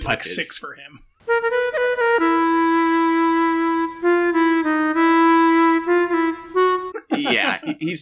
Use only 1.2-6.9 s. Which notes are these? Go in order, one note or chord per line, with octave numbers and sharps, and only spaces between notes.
A#4
A#4
B4
D#5
B4
B4
A#4
E4
F4
E4
D#4
E4
F4
F4
E4
F#4